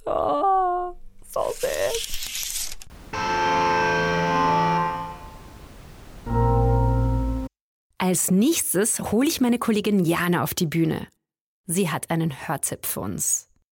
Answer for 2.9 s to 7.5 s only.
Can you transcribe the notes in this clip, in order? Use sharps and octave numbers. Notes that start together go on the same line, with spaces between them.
A4 C5
A1 A#2 C4 A#4